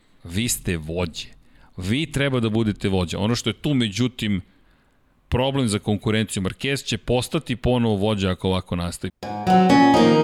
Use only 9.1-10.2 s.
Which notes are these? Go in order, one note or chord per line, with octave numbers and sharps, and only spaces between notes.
G#2
F#3 C4
A#2 C#4
D#3 F3 A#3 D#4